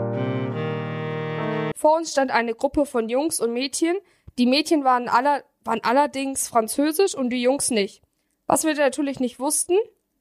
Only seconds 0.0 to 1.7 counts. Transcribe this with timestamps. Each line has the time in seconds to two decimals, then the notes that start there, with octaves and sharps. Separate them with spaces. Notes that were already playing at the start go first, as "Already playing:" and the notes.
Already playing: A#2 G3 A#3 D4
0.14 C3
0.55 D#3
1.38 A3 D#4 A4